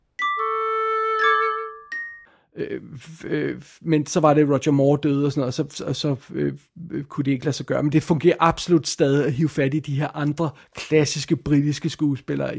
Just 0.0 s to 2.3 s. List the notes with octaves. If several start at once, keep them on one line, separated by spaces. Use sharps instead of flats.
D6 B6
A4 C#6
D6 G#6 A6
A#6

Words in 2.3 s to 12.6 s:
Øh, øh, men så var det Roger Moore døde og sådan noget, og så, og så øh, øh, kunne det ikke lade sig gøre. Men det fungerer absolut stadig at hive fat i de her andre klassiske britiske skuespillere